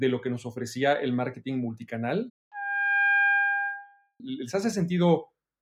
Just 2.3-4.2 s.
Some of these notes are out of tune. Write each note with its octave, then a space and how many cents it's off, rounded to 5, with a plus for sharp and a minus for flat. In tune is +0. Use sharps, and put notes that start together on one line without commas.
G5 +45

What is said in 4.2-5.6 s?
¿Les hace sentido